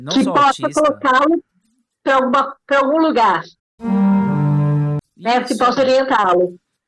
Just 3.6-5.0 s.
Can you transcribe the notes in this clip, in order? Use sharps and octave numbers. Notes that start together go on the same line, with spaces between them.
G3 A#3
D3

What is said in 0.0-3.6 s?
Não que só possa autista. colocá-lo para algum lugar,